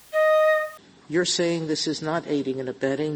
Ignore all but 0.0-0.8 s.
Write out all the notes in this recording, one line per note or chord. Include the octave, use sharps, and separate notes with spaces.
D#5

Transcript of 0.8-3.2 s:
You're saying this is not aiding and abetting.